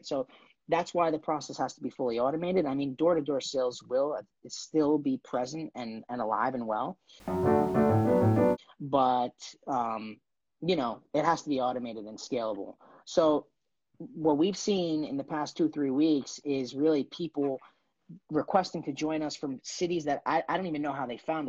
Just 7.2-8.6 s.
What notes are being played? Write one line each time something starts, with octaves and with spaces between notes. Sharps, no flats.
F#2
D3 A3 D4 F#4
F#2
D3 A3 D4 F#4
A2
F#3 B3 D4
A2
F#3 B3 D4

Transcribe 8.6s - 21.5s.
but um, you know, it has to be automated and scalable. So what we've seen in the past two, three weeks is really people requesting to join us from cities that I, I don't even know how they found